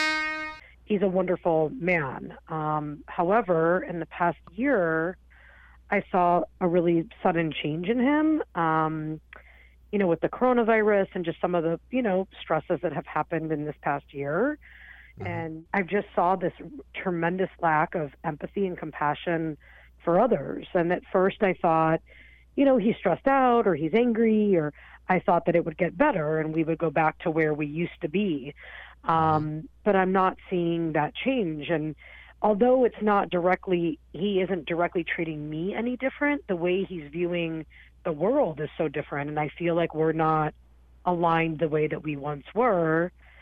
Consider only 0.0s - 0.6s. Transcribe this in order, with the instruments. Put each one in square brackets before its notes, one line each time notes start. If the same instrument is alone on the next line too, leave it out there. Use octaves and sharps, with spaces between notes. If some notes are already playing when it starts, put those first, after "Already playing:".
Already playing: [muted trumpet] D#4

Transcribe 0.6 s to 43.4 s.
he's a wonderful man. Um, however, in the past year, I saw a really sudden change in him. Um, you know, with the coronavirus and just some of the, you know, stresses that have happened in this past year. Mm-hmm. And I just saw this tremendous lack of empathy and compassion for others. And at first I thought, you know, he's stressed out or he's angry or I thought that it would get better and we would go back to where we used to be. Um, but I'm not seeing that change. And although it's not directly, he isn't directly treating me any different, the way he's viewing the world is so different. And I feel like we're not aligned the way that we once were.